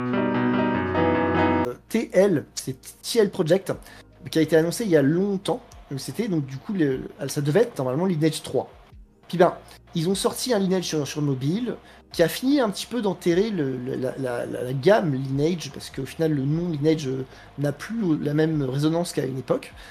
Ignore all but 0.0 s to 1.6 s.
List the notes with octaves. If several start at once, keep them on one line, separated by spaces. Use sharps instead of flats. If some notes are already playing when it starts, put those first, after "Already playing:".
Already playing: B2
G3 D#4
B2
G3
D#4
F#2
E3 B3 D#4
F#2
E3 B3 D#4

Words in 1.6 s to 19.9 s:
TL, c'est TL Project, qui a été annoncé il y a longtemps. C'était donc du coup, ça devait être normalement Lineage 3. Puis ben, ils ont sorti un Lineage sur, mobile qui a fini un petit peu d'enterrer la, la, gamme Lineage, parce qu'au final le nom Lineage euh, n'a plus la même résonance qu'à une époque.